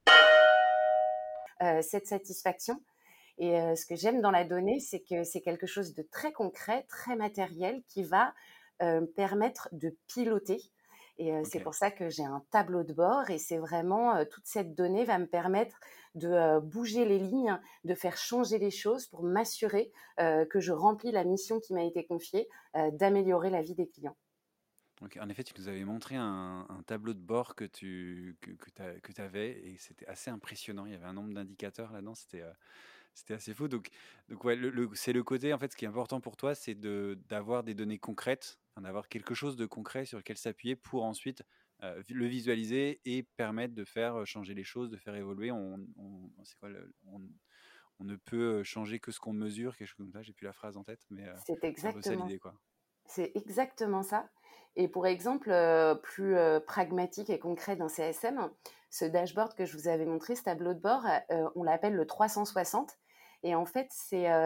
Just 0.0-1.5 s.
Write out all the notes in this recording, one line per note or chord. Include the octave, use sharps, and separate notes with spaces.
D#5 F#5 F6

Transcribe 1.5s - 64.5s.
cette satisfaction. Et ce que j'aime dans la donnée, c'est que c'est quelque chose de très concret, très matériel, qui va permettre de piloter. Et euh, c'est pour ça que j'ai un tableau de bord. Et c'est vraiment euh, toute cette donnée va me permettre de euh, bouger les lignes, de faire changer les choses pour m'assurer que je remplis la mission qui m'a été confiée, d'améliorer la vie des clients. En effet, tu nous avais montré un, tableau de bord que tu que, que avais et c'était assez impressionnant. Il y avait un nombre d'indicateurs là-dedans, c'était c'était assez fou. Donc, donc ouais, c'est le côté en fait, ce qui est important pour toi, c'est de d'avoir des données concrètes d'avoir quelque chose de concret sur lequel s'appuyer pour ensuite euh, le visualiser et permettre de faire euh, changer les choses, de faire évoluer. On, on, quoi, on, ne peut euh, changer que ce qu'on mesure, quelque chose comme ça. J'ai plus la phrase en tête, mais c'est exactement l'idée, quoi. C'est exactement ça. Et pour exemple plus pragmatique et concret d'un CSM, ce dashboard que je vous avais montré, ce tableau de bord, on l'appelle le 360. Et en fait, c'est